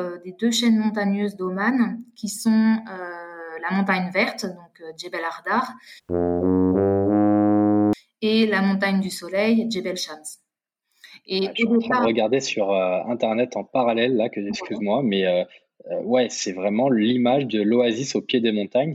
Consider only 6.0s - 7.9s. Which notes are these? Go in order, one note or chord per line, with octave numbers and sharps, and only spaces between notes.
F2
F#2
G2
G#2